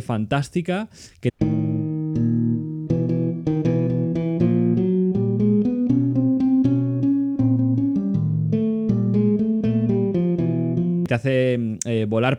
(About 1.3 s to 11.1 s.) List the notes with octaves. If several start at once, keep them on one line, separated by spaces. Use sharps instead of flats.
A2 D#3
A#2
B2 E3
E3
D#3
B2 E3
E3
E3
A#2 F3
F#3
A#2 G3
G#3
B3
B2 C#4
C4
C4
B2 C#4
C#4
A#2 C4
C4
C#4
G3
A2 D#3
A3
A#2 G3
G#3
A3
A#2 A3
G3
F3
B2 E3
F3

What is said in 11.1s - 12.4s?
te hace eh, volar